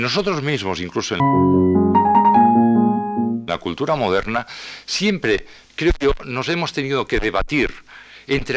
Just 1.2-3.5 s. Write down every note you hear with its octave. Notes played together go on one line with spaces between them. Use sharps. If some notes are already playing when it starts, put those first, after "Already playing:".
Already playing: C#3 B5
F#2
F#2
G#3
G#3 A#5
G#5
G#3 A#5
A#5
A#2 G#5
A#2
G#3
G#3
A#2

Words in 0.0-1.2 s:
nosotros mismos, incluso en